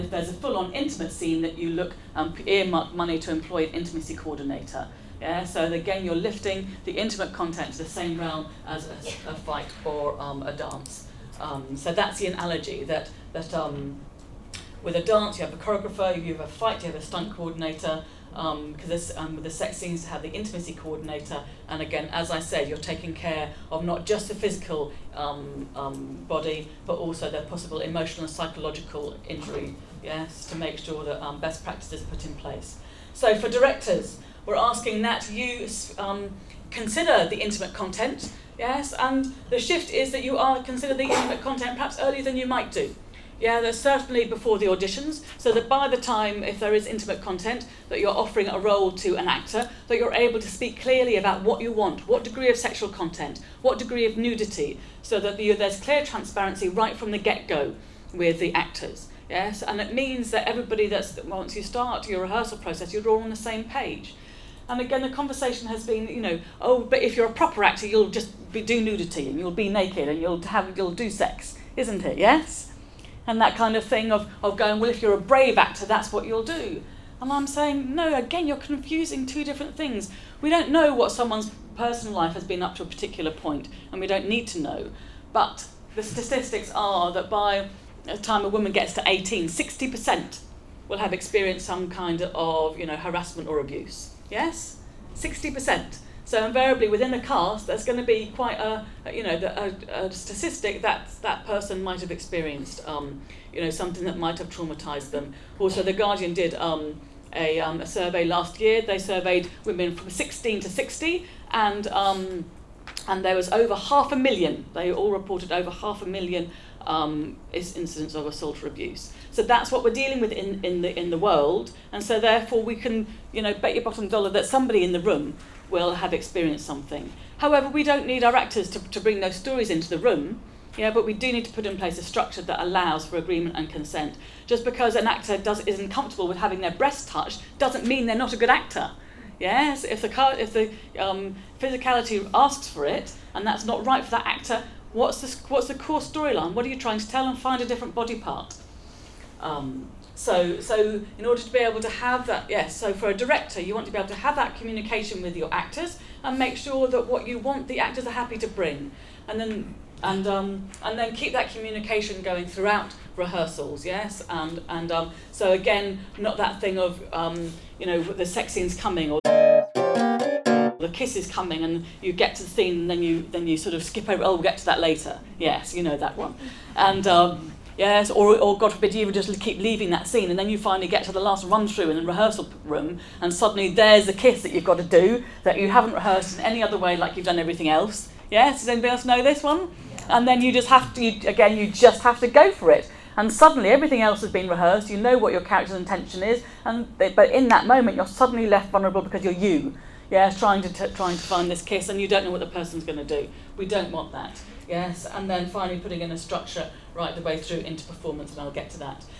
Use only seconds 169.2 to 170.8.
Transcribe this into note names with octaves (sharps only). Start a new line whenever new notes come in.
D3 G#3 A#3 D#5 G#5
G#2 F3 G4 A4 C#5
A#3 B3 G4
B3 C#4 D4
B2 D3 A#3 A4 A#4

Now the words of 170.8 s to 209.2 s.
the kiss is coming, and you get to the scene, and then you then you sort of skip over. Oh, we'll get to that later. Yes, you know that one, and um, Yes, or, or God forbid, you even just keep leaving that scene, and then you finally get to the last run through in the rehearsal room, and suddenly there's the kiss that you've got to do that you haven't rehearsed in any other way, like you've done everything else. Yes, does anybody else know this one? And then you just have to, you, again, you just have to go for it. And suddenly everything else has been rehearsed. You know what your character's intention is, and they, but in that moment you're suddenly left vulnerable because you're you. Yes, trying to t- trying to find this kiss, and you don't know what the person's going to do. We don't want that. Yes, and then finally putting in a structure right the way through into performance, and I'll get to that.